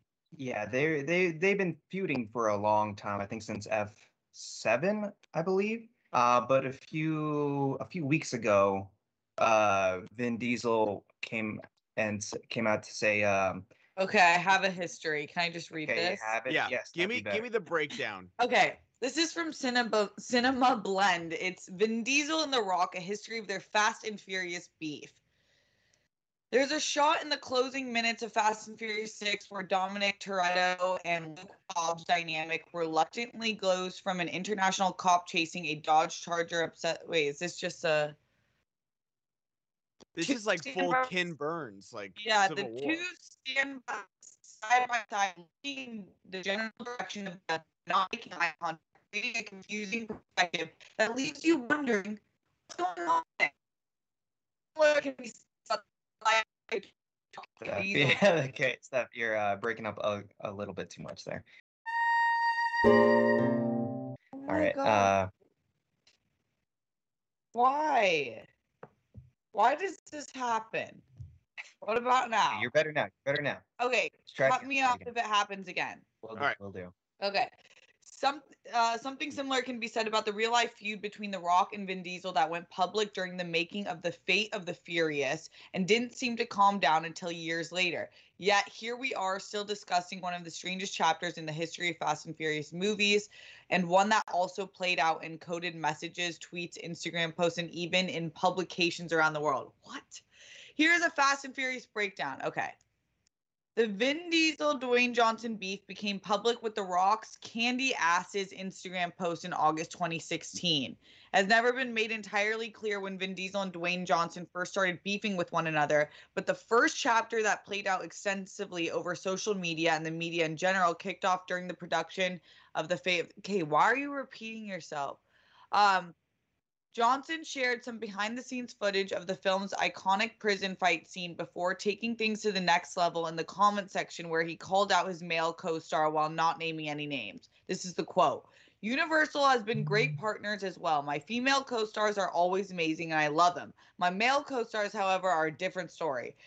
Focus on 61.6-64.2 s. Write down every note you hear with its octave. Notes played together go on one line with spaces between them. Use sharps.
A#5
A#2 G#4 C5 D5
C3